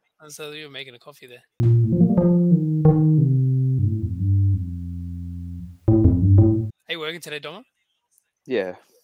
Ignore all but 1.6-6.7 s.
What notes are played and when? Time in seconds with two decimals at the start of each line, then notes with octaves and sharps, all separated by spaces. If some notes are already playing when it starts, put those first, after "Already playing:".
Already playing: A#2
1.84 A2
1.92 F3
2.01 A#3
2.09 G3
2.18 F3
2.51 D#3
2.85 D#3
3.18 C3
3.79 G2
3.86 A2
4.02 F2
4.19 G2
4.54 F2
5.88 A2
6.04 F2
6.22 G2
6.38 A2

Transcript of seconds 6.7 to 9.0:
Are you working today, Doma? Yeah.